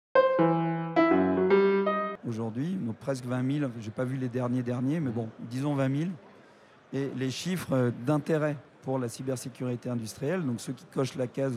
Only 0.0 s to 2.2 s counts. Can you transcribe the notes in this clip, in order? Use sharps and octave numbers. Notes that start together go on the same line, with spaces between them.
C5
E3
E4
F#2
F#3
G3
D#5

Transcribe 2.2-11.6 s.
aujourd'hui, donc presque 20 000. J'ai pas vu les derniers derniers, mais bon, disons 20 000. Et les chiffres euh, d'intérêt pour la cybersécurité industrielle, donc ceux qui cochent la case